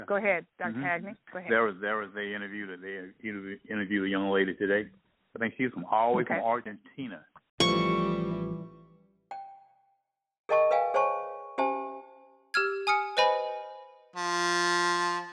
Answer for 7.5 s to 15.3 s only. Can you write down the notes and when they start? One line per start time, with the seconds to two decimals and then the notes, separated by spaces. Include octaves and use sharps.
7.60 A1 A2 E3 F3 G3 C#6
9.31 G5
10.49 G#4 A#4 D#5 G5 A5 C#6
10.71 B4 E5 F5 G5 G#5
10.94 G#4 C5 C#5 G#5 A5 C#6
11.58 C#4 G4 C5 E5 G#5 A5
12.54 G4 E6 F6 G#6
12.87 G#5 D#6 F6 C#7
13.17 B4 C5 D#5 G#5 B5
14.16 F3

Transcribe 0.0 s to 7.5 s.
Go ahead, doctor Mhm. Hagney. Go ahead. There was there was they interviewed a they interviewed a young lady today. I think she's from all the way Okay. from Argentina.